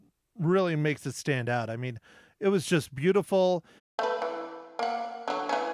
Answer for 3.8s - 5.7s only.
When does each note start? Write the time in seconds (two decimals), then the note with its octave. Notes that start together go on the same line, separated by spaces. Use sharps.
3.99 A3 B4
4.22 E3
4.79 A#3 F#5
5.28 D3 F#3
5.49 E3 A3 C#4